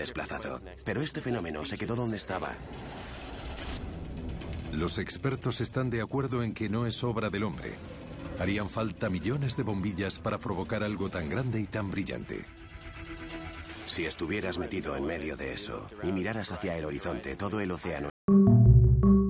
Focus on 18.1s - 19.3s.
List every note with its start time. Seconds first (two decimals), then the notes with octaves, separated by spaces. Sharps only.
18.28 G3
18.47 A#2
18.66 C2
18.84 C2
19.03 G3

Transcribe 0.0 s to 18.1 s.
desplazado. Pero este fenómeno se quedó donde estaba. Los expertos están de acuerdo en que no es obra del hombre. Harían falta millones de bombillas para provocar algo tan grande y tan brillante. Si estuvieras metido en medio de eso y miraras hacia el horizonte, todo el océano